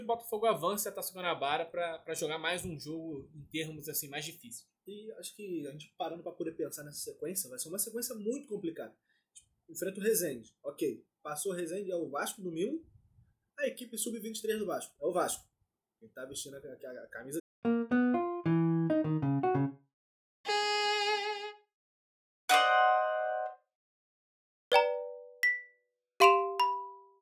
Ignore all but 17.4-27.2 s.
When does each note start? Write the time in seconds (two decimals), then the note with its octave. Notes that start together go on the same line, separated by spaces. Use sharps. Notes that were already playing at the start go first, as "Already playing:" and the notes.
17.65 A#3
17.92 B3
18.14 F4
18.46 E3
18.90 D#4
19.04 D#3
19.22 C#3
19.43 F#4
19.55 C#3
20.46 G#4
22.49 C5 D5 D#5 F#5
24.72 B4 D5 G5 A#5
25.43 B6
26.20 G4 F5 C6 D7 E7 F7
26.60 B5